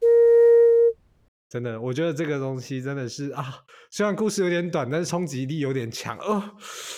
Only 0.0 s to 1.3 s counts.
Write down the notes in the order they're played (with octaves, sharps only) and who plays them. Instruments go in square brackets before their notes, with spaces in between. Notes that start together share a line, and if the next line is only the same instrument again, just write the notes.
[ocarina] A#4